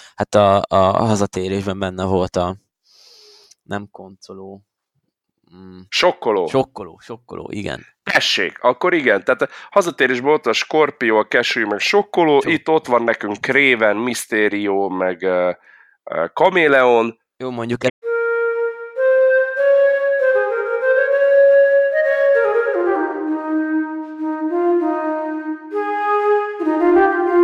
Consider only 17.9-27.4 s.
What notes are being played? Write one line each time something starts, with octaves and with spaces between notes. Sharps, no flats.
A#4
C5
C#5
C5
G#4
A#4
A#4
C5
C#5
C#5
D#5
C#5
A#4
G#4
A#4
C#5
F4
G4
D#4
D#4
D#4
F4
D#4
G#4
F4
D#4
F4
G4
F4
F4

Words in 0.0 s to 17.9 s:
Hát a, a hazatérésben benne volt a nem koncoló. Mm. Sokkoló. Sokkoló, sokkoló, igen. Tessék, akkor igen, tehát hazatérésben ott a Scorpio, a Keső, meg Sokkoló, Sok. itt ott van nekünk Kréven, Mysterio, meg uh, uh, Kameleon, jó, mondjuk Kész.